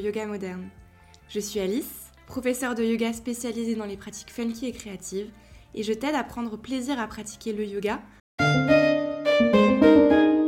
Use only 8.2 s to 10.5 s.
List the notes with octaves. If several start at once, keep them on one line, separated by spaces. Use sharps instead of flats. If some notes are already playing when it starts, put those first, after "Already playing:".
D3 F5
C4
D4 D#5
D5
A#3
G#3 C5
C4
D#4 A#4
D4
D#4 G#4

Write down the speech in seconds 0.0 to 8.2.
yoga moderne. Je suis Alice, professeure de yoga spécialisée dans les pratiques funky et créatives, et je t'aide à prendre plaisir à pratiquer le yoga